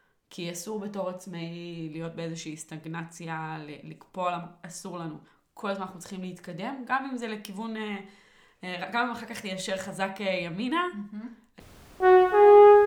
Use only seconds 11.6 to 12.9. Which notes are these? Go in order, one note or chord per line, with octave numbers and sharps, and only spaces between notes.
F#4
G#4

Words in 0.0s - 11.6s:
כי אסור בתור עצמאי להיות באיזושהי סטגנציה, לקפוא, אסור לנו. כל הזמן אנחנו צריכים להתקדם, גם אם זה לכיוון, אה, אה, גם אם אחר כך תיישר חזק אה, ימינה, mm-hmm.